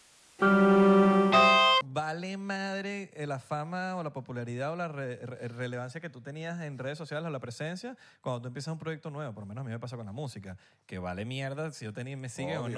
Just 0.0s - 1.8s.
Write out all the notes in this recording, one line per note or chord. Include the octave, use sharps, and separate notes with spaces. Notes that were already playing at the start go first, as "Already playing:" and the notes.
F#3 G3 G4 F6
C5 E5 G5 D#6